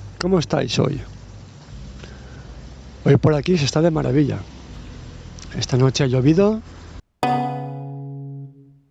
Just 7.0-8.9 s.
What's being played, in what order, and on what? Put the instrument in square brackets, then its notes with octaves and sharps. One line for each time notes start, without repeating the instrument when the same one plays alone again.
[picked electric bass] C#3 [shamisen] B3